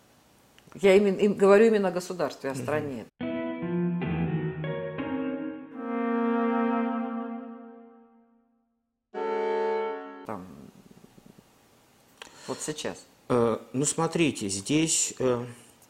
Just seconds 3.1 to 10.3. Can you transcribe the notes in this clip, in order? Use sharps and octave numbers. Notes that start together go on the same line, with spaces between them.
B3 E4
F3
E2 D#3 E3 A3 B3 G4
D#3 F#4
A#4 C#5
C4 C#4 D#4 A#4 C5 C#5
A#3 C4
G#3 C#4 F#4 A4